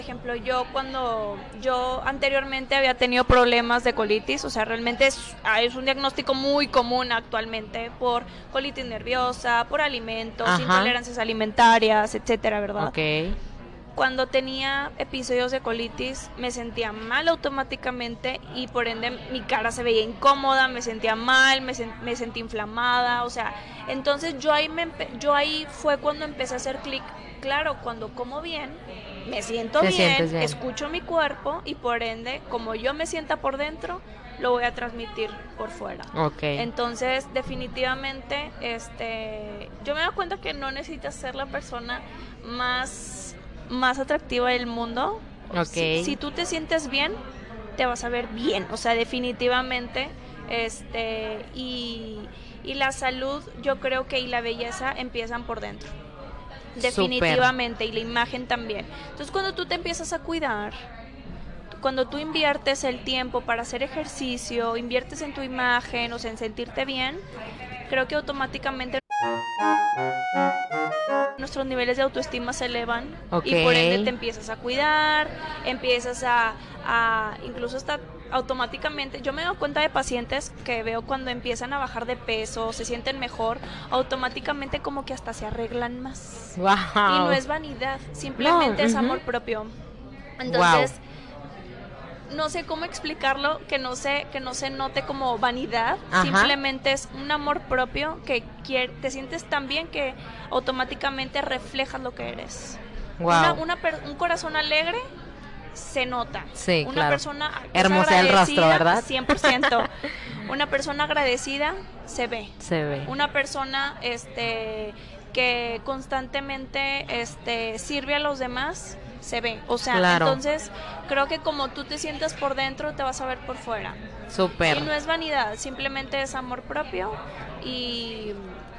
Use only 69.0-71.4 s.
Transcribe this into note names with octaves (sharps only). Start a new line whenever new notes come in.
G#5
A#2 A#5
G#3 D#4 G#5
C3 F#5
F#3 C#4
D#3 F5
D#5
G#3 C#4 C#5